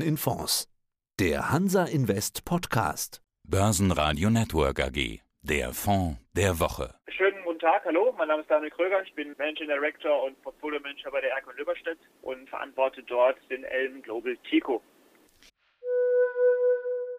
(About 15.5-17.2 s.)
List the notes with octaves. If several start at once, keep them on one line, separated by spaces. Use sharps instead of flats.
B4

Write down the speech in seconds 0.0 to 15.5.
in Fonds. Der Hansa Invest Podcast. Börsenradio Network AG. Der Fonds der Woche. Schönen guten Tag, hallo, mein Name ist Daniel Kröger, ich bin Managing Director und Portfolio Manager bei der Erkon Lüberstedt und verantworte dort den Elm Global Tico.